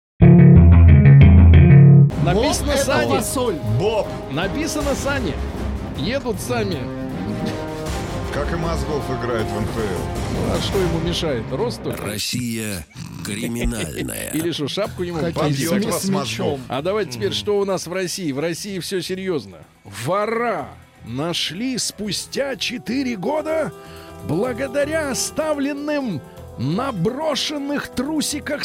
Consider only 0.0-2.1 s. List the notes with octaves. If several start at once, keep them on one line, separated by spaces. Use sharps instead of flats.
C#3 F3
C#3
E2
E2
C#3 G#3
C#3
E2 G3
E2
C#3 F3
C#3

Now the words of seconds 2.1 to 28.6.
Написано Боб, это сани. фасоль. Боб. Написано сани. Едут сами. Как и мозгов играет в НФЛ. А что ему мешает? Рост только? Россия криминальная. Или что, шапку ему? Побьет сми- вас мозгов. А давайте теперь, что у нас в России? В России все серьезно. Вора нашли спустя 4 года благодаря оставленным на брошенных трусиках